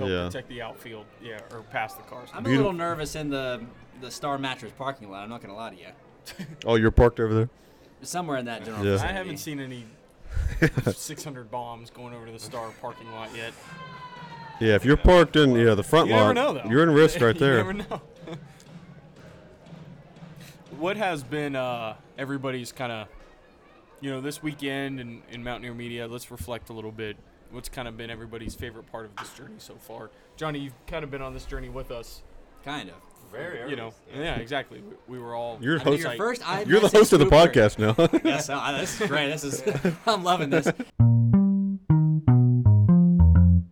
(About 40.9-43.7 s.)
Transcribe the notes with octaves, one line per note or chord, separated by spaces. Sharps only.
A#2
G3
D#3
B2
G#2
F3
E2
F2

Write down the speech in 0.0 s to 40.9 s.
help Yeah. protect the outfield. Yeah, or past the cars. I'm a Beautiful. little nervous in the the Star Mattress parking lot. I'm not gonna lie to you. Oh, you're parked over there. Somewhere in that general. Yeah. I vicinity. haven't seen any 600 bombs going over to the Star parking lot yet. Yeah, if you're parked in yeah the front You lot, never know, though. you're in risk right you there. never know. What has been uh, everybody's kind of, you know, this weekend in, in Mountaineer Media? Let's reflect a little bit. What's kind of been everybody's favorite part of this journey so far? Johnny, you've kind of been on this journey with us. Kind of. Very You know, yeah, exactly. We, we were all. You're I mean, host. your first. I You're the messaged host of the Cooper- podcast now. yes, uh, this is great. This is I'm loving this.